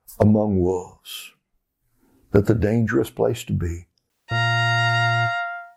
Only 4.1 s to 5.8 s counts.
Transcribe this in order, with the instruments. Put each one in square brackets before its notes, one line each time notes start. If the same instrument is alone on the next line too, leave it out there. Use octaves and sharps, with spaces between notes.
[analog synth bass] A#2 [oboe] F5 [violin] A#5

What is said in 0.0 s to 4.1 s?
among wolves. That's a dangerous place to be